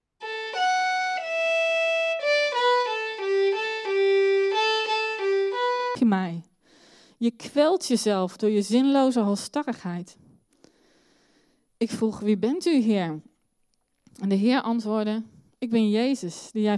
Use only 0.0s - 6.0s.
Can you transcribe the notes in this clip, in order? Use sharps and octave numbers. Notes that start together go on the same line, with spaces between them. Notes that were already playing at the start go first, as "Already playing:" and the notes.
A4
F#5
E5
D5
B4
A4
G4
A4
G4
A4
A4
G4
B4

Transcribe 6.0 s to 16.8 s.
je mij? Je kwelt jezelf door je zinloze halstarrigheid. Ik vroeg, wie bent u, Heer? En de Heer antwoordde, ik ben Jezus, die jij